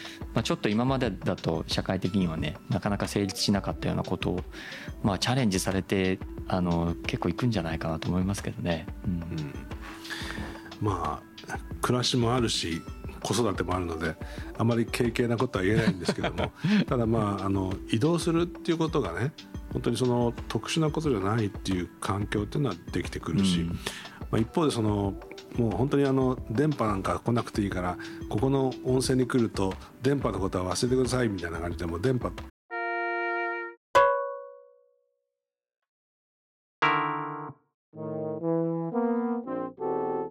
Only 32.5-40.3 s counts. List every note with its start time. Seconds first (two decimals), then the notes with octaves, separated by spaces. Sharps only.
32.72 F4 A#4 F5
33.95 B4 C#5
36.82 D3 D#3 E4 A#4
37.96 A2 D#3
38.41 E3
38.92 A#3 B3
39.46 A#1 C4
39.80 E2 B2 C4 F#4 G4 A4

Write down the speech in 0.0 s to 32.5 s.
まあ、ちょっと今までだと社会的にはねなかなか成立しなかったようなことを、まあ、チャレンジされてあの結構いくんじゃないかなと思いますけどね。うん、うん、まあ暮らしもあるし子育てもあるのであまり軽々なことは言えないんですけどもただまああの移動するっていうことがね本当にその特殊なことじゃないっていう環境っていうのはできてくるし、うん、まあ、一方でそのもう本当にあの電波なんか来なくていいからここの温泉に来ると電波のことは忘れてくださいみたいな感じでも電波